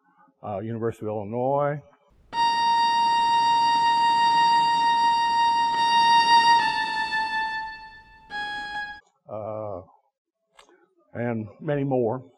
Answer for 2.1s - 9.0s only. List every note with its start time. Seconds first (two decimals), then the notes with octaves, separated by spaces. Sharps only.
2.35 A#5
5.76 A#5
6.61 A5
8.32 G#5